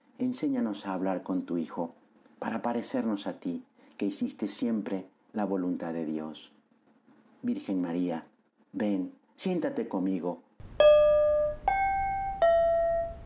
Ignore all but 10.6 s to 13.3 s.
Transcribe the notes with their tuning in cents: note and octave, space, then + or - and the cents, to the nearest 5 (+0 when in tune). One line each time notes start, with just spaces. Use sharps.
D5 +35
G5 -5
E5 +30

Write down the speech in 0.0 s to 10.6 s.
enséñanos a hablar con tu Hijo para parecernos a ti, que hiciste siempre la voluntad de Dios. Virgen María, ven, siéntate conmigo,